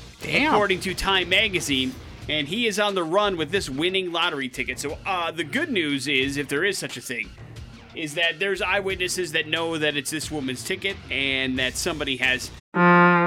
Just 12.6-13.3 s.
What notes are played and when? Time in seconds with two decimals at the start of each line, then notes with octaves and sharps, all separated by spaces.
12.77 F3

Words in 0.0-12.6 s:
Damn. according to Time Magazine, and he is on the run with this winning lottery ticket. So uh, the good news is, if there is such a thing, is that there's eyewitnesses that know that it's this woman's ticket and that somebody has